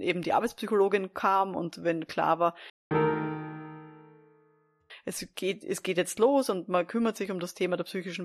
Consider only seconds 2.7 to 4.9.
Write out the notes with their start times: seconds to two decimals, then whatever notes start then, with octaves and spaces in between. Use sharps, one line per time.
2.91 D#3 A3 A4 A#4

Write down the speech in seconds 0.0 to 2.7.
eben die Arbeitspsychologin kam und wenn klar war,